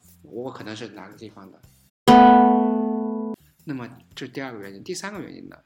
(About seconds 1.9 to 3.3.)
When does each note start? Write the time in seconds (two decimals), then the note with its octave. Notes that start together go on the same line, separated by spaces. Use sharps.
2.08 A3 B3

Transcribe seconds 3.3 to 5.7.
那么这是第二个原因，第三个原因呢？